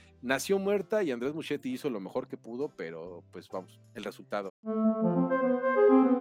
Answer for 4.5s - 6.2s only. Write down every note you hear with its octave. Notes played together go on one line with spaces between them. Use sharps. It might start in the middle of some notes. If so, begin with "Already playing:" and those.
A3
A3
F3
C4
C5
B3
C5
G#4
C4
B3